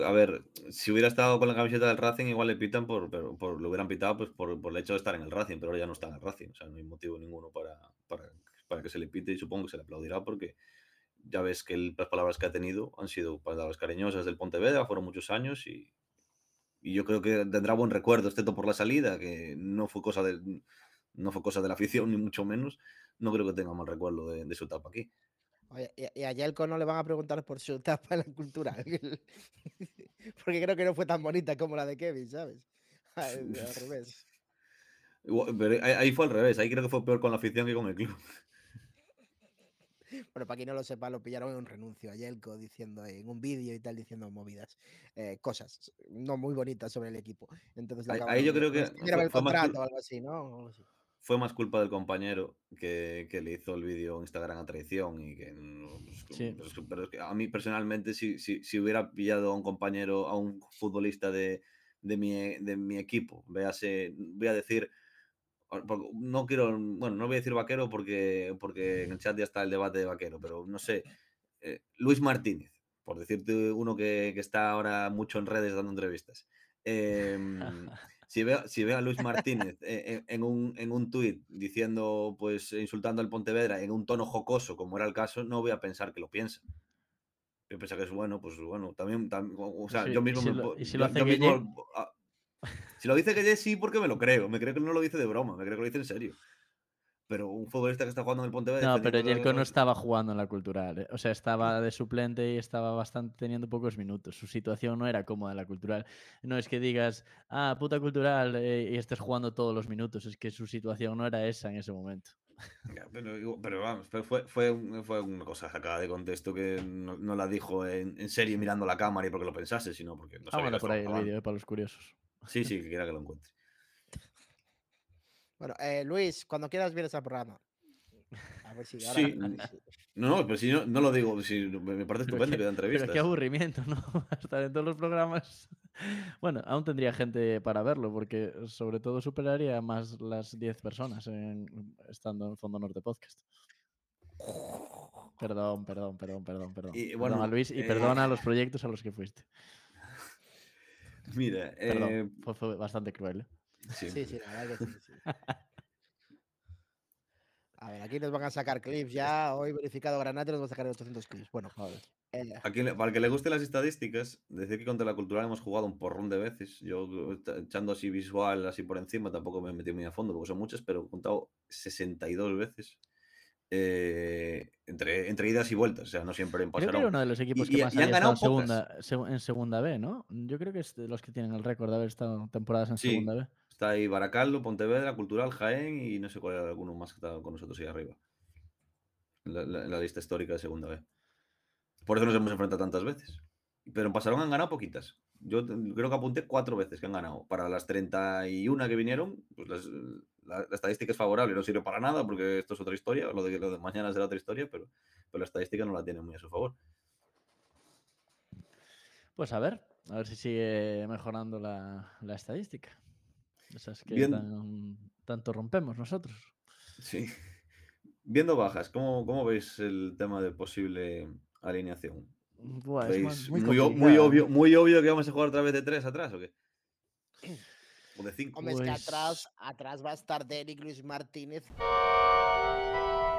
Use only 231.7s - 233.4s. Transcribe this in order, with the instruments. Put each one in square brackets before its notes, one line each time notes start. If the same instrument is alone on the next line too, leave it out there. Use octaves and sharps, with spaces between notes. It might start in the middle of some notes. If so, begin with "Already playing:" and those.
[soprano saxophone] A#4 [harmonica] C5 C#5 D6 [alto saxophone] E5 [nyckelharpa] F#5
[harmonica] G4
[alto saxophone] E5 [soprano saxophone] B5